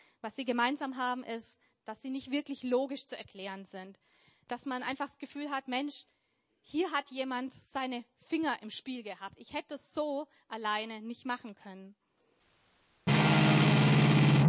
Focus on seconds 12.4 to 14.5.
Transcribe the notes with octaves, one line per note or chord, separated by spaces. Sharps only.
C#2 D#3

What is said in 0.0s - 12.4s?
was sie gemeinsam haben, ist, dass sie nicht wirklich logisch zu erklären sind. Dass man einfach das Gefühl hat, Mensch, hier hat jemand seine Finger im Spiel gehabt. Ich hätte es so alleine nicht machen können.